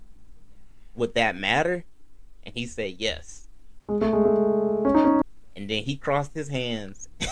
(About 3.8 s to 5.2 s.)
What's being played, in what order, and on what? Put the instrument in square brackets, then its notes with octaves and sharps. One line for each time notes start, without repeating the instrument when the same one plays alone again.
[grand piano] G#3
A3
G#3
A3
C#4
D#4
C#4